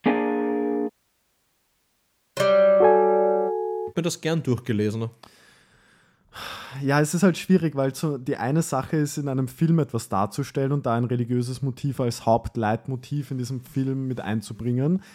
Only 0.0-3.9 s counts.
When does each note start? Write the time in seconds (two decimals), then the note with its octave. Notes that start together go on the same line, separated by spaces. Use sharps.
0.06 A#3 D4 G#4 A#4 D5 G#5
2.37 F#3 G3
2.80 F#4 A4 G#5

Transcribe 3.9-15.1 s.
mir das gern durchgelesen. Ja, es ist halt schwierig, weil so die eine Sache ist, in einem Film etwas darzustellen und da ein religiöses Motiv als Hauptleitmotiv in diesem Film mit einzubringen,